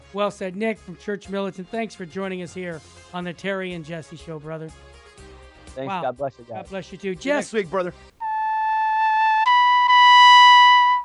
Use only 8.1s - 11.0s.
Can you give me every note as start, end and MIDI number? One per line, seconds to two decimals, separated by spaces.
8.22 9.42 81
9.46 9.88 83
9.88 11.00 83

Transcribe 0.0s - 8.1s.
Well said, Nick from Church Militant. Thanks for joining us here on the Terry and Jesse Show, brother. Thanks. Wow. God bless you guys. God bless you too, See you next week, brother.